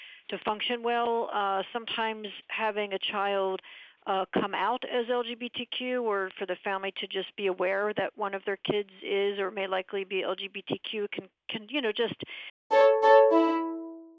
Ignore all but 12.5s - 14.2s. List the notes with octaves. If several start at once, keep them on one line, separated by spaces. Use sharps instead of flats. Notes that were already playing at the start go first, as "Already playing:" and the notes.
A4 C#5
A4 C#5
E4